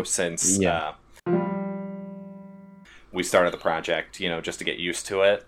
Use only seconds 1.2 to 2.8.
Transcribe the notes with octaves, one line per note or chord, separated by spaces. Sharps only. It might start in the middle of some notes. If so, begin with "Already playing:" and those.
F3
G3